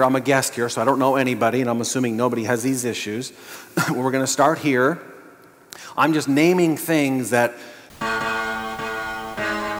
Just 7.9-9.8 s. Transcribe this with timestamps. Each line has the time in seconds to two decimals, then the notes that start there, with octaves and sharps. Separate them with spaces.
8.01 A2 A3
8.21 A2 A3
8.79 A2 A3
9.37 G#2 G#3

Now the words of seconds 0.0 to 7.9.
I'm a guest here, so I don't know anybody, and I'm assuming nobody has these issues. We're going to start here. I'm just naming things that